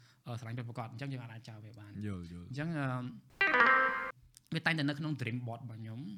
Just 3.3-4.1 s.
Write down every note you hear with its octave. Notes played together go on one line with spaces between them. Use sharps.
G4
D#4
B3
A#3
C4